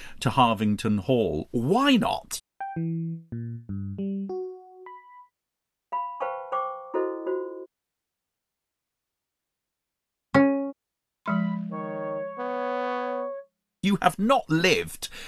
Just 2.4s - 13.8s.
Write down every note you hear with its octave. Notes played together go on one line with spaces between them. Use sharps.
G5
E3
A#2
G2
G3
F#4
B5
F5 B5
B4 C5 F5 G5 A5 C#6
C5 G5 C#6 D6
E4 F#4 A4 C5 D#5
F4 F#4 C5
C#4
F3 G#3 B5 C6
D#3 C#5
B3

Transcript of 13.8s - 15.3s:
You have not lived.